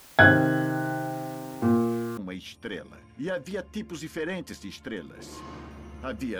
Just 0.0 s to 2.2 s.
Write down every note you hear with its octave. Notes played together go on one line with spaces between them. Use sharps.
C3 D#3 F#6 G#6
A#2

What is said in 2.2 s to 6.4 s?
uma estrela. E havia tipos diferentes de estrelas. Havia